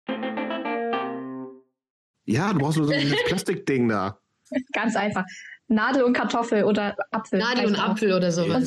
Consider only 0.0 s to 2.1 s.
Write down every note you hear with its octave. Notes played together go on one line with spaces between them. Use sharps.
A2 C4
C4
C4 D4
E4
A#3 D4
C3 G4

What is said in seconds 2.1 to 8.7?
Ja, du brauchst nur so ein Plastikding da. Ganz einfach. Nadel und Kartoffel oder Apfel. Nadel und Apfel oder sowas.